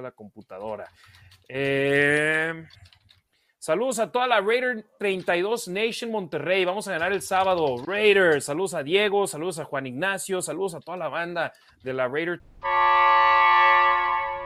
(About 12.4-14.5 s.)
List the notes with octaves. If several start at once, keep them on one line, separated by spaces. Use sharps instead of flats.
F4 C#5 A5 B5 D6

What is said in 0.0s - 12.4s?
a la computadora. Eh, Saludos a toda la Raider 32 Nation Monterrey. Vamos a ganar el sábado. Raiders. Saludos a Diego, saludos a Juan Ignacio, saludos a toda la banda de la Raider